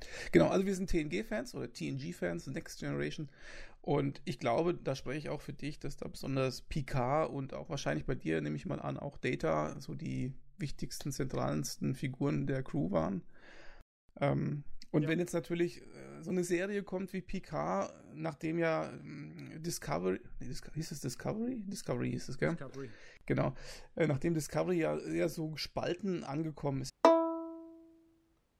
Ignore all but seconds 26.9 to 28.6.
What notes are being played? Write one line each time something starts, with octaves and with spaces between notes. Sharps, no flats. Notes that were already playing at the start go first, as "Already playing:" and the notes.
E4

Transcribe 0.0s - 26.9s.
Genau, also wir sind TNG-Fans oder TNG-Fans, Next Generation. Und ich glaube, da spreche ich auch für dich, dass da besonders Picard und auch wahrscheinlich bei dir, nehme ich mal an, auch Data so die wichtigsten, zentralsten Figuren der Crew waren. Ähm, und ja. wenn jetzt natürlich äh, so eine Serie kommt wie Picard, nachdem ja ähm, Discovery, nee, Disco hieß es Discovery? Discovery hieß es, gell? Discovery. Genau. Äh, nachdem Discovery ja eher so gespalten angekommen ist.